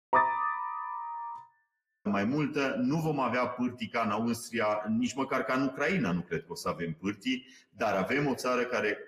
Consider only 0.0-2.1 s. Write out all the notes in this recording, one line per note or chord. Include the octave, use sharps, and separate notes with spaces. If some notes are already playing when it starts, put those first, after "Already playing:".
A#5 B5 D6 D#6 A6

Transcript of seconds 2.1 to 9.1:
mai multă, nu vom avea pârtii ca în Austria, nici măcar ca în Ucraina nu cred că o să avem pârtii, dar avem o țară care